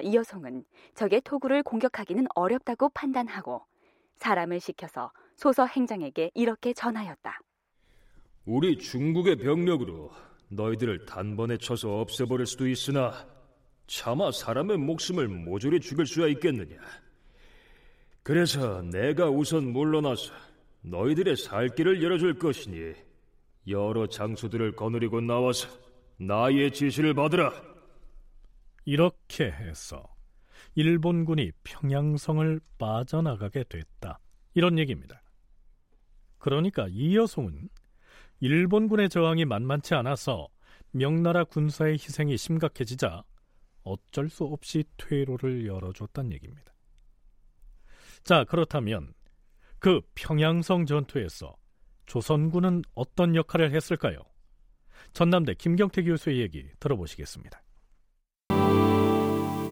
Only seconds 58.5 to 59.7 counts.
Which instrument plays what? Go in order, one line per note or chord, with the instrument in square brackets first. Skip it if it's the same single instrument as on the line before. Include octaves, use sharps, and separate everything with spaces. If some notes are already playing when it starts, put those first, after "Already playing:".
Already playing: [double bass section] G2 [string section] D3 F#3 A3 E4 G4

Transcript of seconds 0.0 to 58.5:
이여송은 적의 토굴을 공격하기는 어렵다고 판단하고 사람을 시켜서 소서 행장에게 이렇게 전하였다. 우리 중국의 병력으로 너희들을 단번에 쳐서 없애버릴 수도 있으나 차마 사람의 목숨을 모조리 죽일 수야 있겠느냐. 그래서 내가 우선 물러나서 너희들의 살 길을 열어줄 것이니 여러 장소들을 거느리고 나와서 나의 지시를 받으라. 이렇게 해서 일본군이 평양성을 빠져나가게 됐다. 이런 얘기입니다. 그러니까 이여송은 일본군의 저항이 만만치 않아서 명나라 군사의 희생이 심각해지자 어쩔 수 없이 퇴로를 열어줬단 얘기입니다. 자, 그렇다면 그 평양성 전투에서 조선군은 어떤 역할을 했을까요? 전남대 김경태 교수의 얘기 들어보시겠습니다.